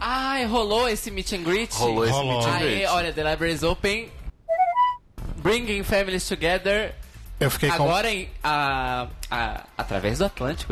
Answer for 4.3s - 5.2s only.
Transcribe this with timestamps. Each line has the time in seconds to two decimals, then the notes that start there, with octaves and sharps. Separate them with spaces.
4.49 E5
4.57 F#5
4.66 F5
4.74 B5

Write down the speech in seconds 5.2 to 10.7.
bringing families together. Eu fiquei com Agora, em, a, a, através do Atlântico.